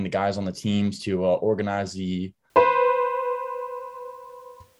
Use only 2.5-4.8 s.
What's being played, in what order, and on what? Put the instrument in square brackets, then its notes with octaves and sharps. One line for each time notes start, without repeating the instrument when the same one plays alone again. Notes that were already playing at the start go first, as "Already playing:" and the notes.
[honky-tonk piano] B4 C5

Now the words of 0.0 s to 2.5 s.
the guys on the teams to uh, organize the,